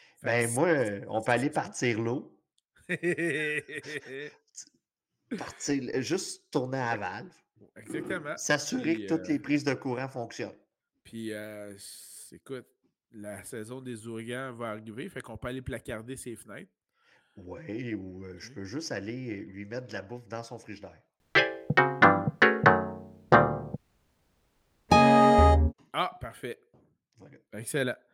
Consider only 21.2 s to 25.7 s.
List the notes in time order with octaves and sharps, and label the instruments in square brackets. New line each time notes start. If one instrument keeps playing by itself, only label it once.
[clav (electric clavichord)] E4 G4 A4 C5 D5 G#5
C#3 C4 F#4
G2 E3 F3 G3 B3 D4
A3 C#4 F#4 G#4 A#4 B4
F#2 D#3 F#3 A3
D2 A#2 D#3 G3 C4
[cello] C#3 A#3 [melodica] G#4 D#5 [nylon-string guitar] G#5
[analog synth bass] D#2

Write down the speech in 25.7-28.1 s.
Ah, parfait. Excellent.